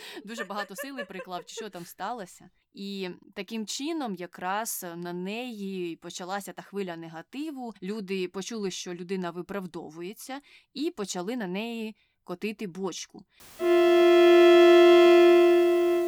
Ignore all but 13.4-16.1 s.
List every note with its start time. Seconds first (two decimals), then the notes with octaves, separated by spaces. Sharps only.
13.63 F4 E5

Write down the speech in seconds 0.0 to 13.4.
Дуже багато сили приклав, чи що там сталося. І таким чином, якраз на неї почалася та хвиля негативу. Люди почули, що людина виправдовується, і почали на неї котити бочку.